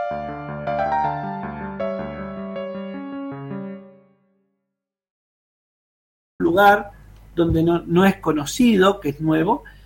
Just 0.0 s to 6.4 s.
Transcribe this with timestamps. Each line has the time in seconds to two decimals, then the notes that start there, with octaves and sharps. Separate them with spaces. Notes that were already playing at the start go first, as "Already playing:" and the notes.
Already playing: D5 F5
0.11 D2
0.28 D3
0.48 D2
0.67 D2 D5 F5
0.79 E5 G5
0.86 D2
0.92 G5 A#5
1.04 D3 F5 A5
1.23 G3
1.43 D2
1.61 G3
1.80 G3 C#5 E5
1.99 D2
2.18 G3
2.37 G3
2.56 G3 C#5
2.75 G3
2.94 C#4
3.12 C#4
3.31 C#3
3.51 G3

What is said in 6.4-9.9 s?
lugar donde no, no es conocido, que es nuevo,